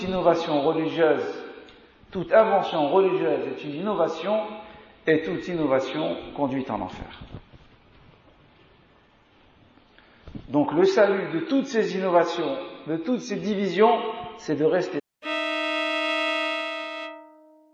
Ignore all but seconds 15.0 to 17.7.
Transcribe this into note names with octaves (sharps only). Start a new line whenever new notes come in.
D#4 E5